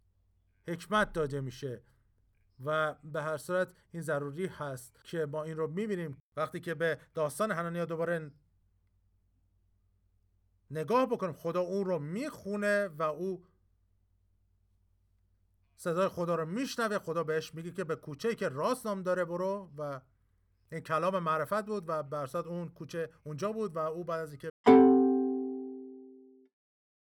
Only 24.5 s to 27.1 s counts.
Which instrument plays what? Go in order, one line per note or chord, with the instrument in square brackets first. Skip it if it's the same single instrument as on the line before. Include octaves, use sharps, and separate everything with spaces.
[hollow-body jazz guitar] C4 G4 A4 F#5 B5 C6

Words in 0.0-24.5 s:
حکمت داده میشه و به هر صورت این ضروری هست که ما این رو می‌بینیم. وقتی که به داستان حنانیا دوباره نگاه بکنیم خدا اون رو می‌خونه و او صدای خدا رو میشنوه. خدا بهش میگه که به کوچه که راست نام داره برو و این کلام معرفت بود و برصد اون کوچه اونجا بود و او بعد از اینکه